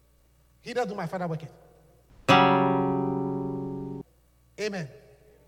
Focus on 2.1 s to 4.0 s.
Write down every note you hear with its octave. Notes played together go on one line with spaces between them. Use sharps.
C#3 F#3 G3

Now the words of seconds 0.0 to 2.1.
He does do my father work it.